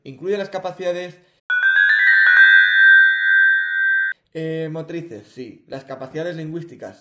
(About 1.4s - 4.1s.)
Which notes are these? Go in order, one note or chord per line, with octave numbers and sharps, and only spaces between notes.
F#6
G6
G#6
A6
B6
A#6
A6
F#6
G6